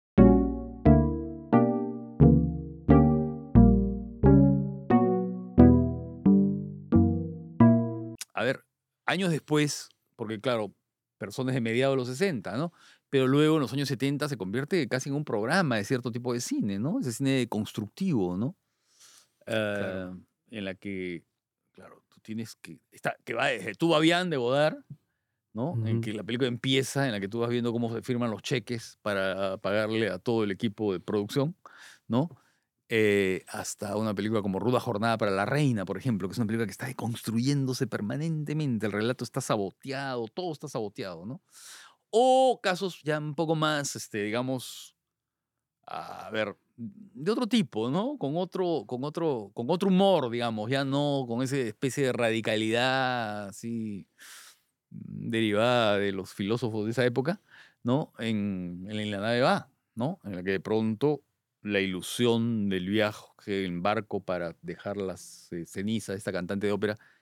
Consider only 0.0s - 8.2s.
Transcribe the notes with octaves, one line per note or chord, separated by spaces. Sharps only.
A#1 A#2 G3 C#4 F#4
D2 D3 A#3 E4
B2 A#3 D4 G4
D2 C#3 E3 A#3
D2 D3 A#3 C#4 G4
A#1 A#2 G3 A#3
C#2 C#3 G3 C#4
A#2 F#3 B3 F#4
E2 B2 G3 B3 E4
G2 D3 G3
F#2 E3 A#3
A#2 A#3 E4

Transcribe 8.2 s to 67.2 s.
a ver, años después, porque claro, personas de mediados de los 60, ¿no? Pero luego en los años 70 se convierte casi en un programa de cierto tipo de cine, ¿no? Ese cine constructivo, ¿no? Eh, Claro. En la que, claro, tú tienes que. Está, que va desde Tu Babián de Godard, ¿no? En Ujú. que la película empieza, en la que tú vas viendo cómo se firman los cheques para pagarle a todo el equipo de producción, ¿no? Eh, hasta una película como Ruda Jornada para la Reina, por ejemplo, que es una película que está deconstruyéndose permanentemente, el relato está saboteado, todo está saboteado, ¿no? O casos ya un poco más, este, digamos, a ver, de otro tipo, ¿no? Con otro, con otro, con otro humor, digamos, ya no con esa especie de radicalidad así derivada de los filósofos de esa época, ¿no? En, en la nave va, ¿no? En la que de pronto la ilusión del viaje en barco para dejar las eh, cenizas esta cantante de ópera,